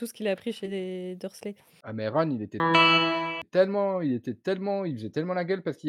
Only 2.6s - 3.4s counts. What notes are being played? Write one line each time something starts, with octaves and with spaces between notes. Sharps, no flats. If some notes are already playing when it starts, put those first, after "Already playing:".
Already playing: E3
E4